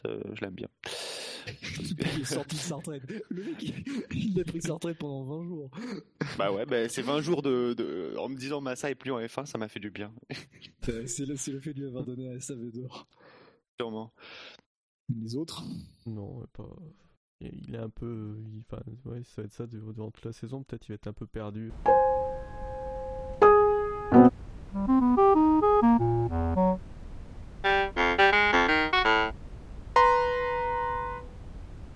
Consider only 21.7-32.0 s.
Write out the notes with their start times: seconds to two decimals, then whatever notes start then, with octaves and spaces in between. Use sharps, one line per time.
21.86 C5 G#5
23.42 G#4 G#5 D#6
24.12 B2 B3 C4
24.73 G3
24.88 C4
25.01 B3
25.17 G4
25.35 D#4
25.62 G#4
25.83 A#3
25.99 A#2
26.29 E2
26.56 F#3
27.64 G3
27.96 F2
28.19 G3
28.32 G#3
28.52 F2
28.68 D#3
28.93 F#4
29.04 A2
29.96 B4 A#5 C6